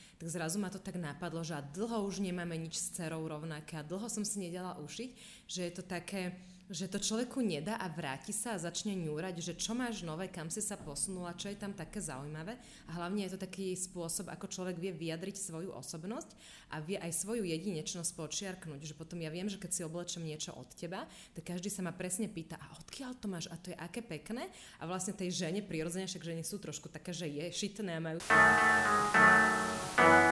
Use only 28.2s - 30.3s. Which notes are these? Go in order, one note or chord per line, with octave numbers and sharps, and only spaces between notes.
F#2 D#3 F#3 A3
A3
G#3
F#2 D#3 F#3 A3
F#2 E3 B3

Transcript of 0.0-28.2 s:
tak zrazu ma to tak napadlo, že dlho už nemáme nič s cerou rovnaké a dlho som si nedala ušiť, že je to také, že to človeku nedá a vráti sa a začne ňúrať, že čo máš nové, kam si sa posunula, čo je tam také zaujímavé. A hlavne je to taký spôsob, ako človek vie vyjadriť svoju osobnosť a vie aj svoju jedinečnosť počiarknúť, že potom ja viem, že keď si oblečem niečo od teba, tak každý sa ma presne pýta, a odkiaľ to máš a to je aké pekné. A vlastne tej žene prirodzene, však ženy sú trošku také, že je šitné a majú